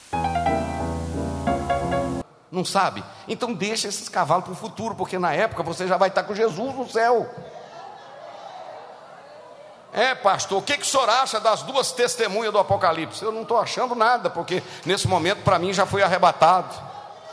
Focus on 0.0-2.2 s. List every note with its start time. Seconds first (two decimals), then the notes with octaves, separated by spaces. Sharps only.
0.13 E2 G#5
0.24 G5
0.35 F5
0.46 C#3 G3 A#3 E4 E5 G5
0.80 E2
1.14 C#3 G3 A#3 E4
1.47 C#2 C#5 F5
1.70 C#5 F5
1.81 C3 F3
1.91 C#5 F5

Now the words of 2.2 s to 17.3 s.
Não sabe? Então deixa esses cavalos para o futuro, porque na época você já vai estar com Jesus no céu. É, pastor, o que, que o senhor acha das duas testemunhas do Apocalipse? Eu não estou achando nada, porque nesse momento para mim já foi arrebatado.